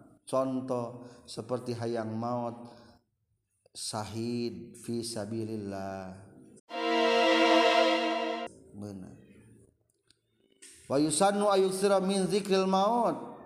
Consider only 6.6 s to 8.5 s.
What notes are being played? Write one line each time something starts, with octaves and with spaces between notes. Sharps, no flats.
A#3 E4 A#4 C5 E5 F5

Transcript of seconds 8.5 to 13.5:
Benar wa yusannu ayusra min zikril maut.